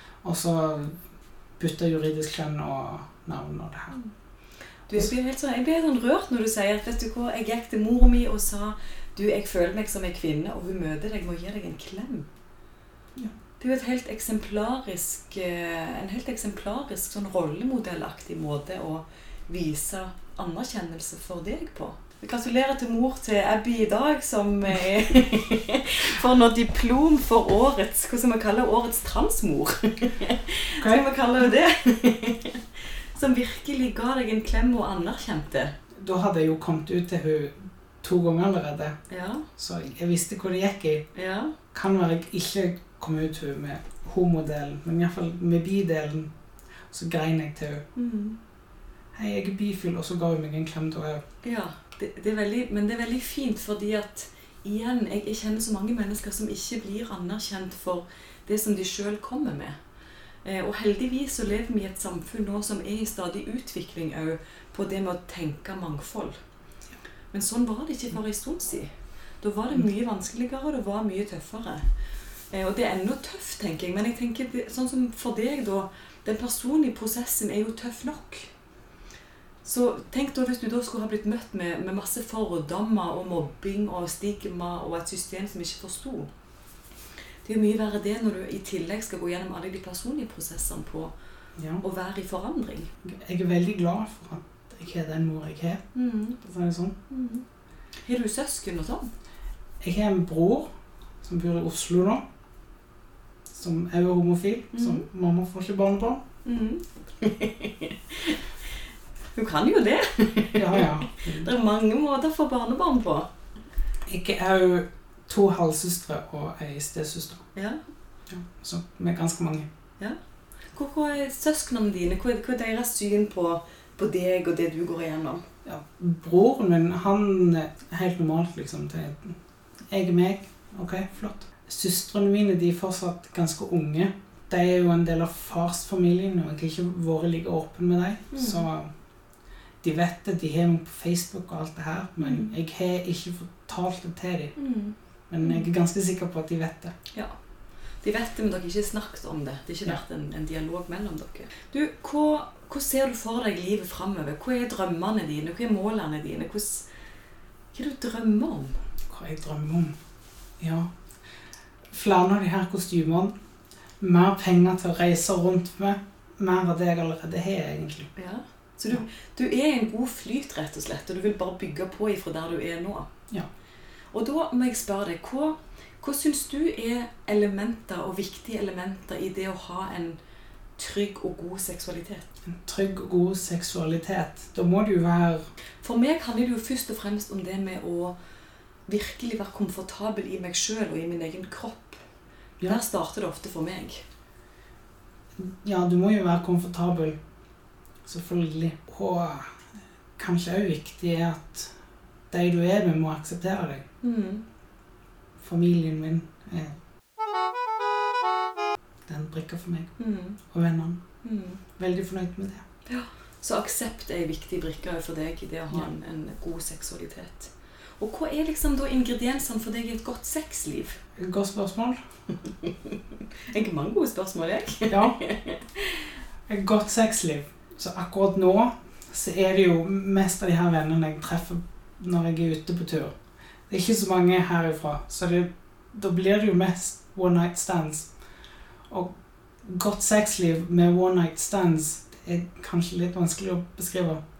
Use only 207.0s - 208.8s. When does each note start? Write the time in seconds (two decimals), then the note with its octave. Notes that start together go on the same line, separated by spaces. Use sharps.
207.19 A4
207.26 G#4
207.33 F#4 A4
207.54 B4
207.67 A4
207.79 G#4 B4
208.13 B4
208.23 F#4 A4
208.57 F4 G#4